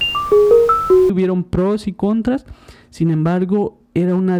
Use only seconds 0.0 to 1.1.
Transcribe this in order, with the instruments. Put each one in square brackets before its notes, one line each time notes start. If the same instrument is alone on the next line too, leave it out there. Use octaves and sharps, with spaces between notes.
[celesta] F7
D6
G#4
A#4
E6
F#4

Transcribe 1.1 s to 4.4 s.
hubieron pros y contras, sin embargo, era una